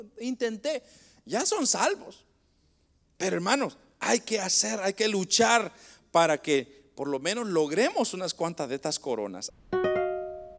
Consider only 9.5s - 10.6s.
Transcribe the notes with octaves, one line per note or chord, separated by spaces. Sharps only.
F#4
D#5
F5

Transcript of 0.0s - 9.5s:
intenté. Ya son salvos. Pero hermanos, hay que hacer, hay que luchar para que por lo menos logremos unas cuantas de estas coronas.